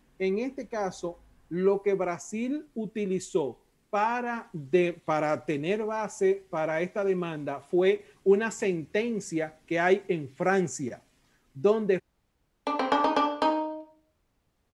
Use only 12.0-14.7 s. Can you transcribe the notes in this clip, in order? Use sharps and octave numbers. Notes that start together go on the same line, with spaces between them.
D4
C4
D4
D#4
D4
D#4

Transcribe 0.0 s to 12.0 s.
en este caso, lo que Brasil utilizó para, de, para tener base para esta demanda fue una sentencia que hay en Francia, donde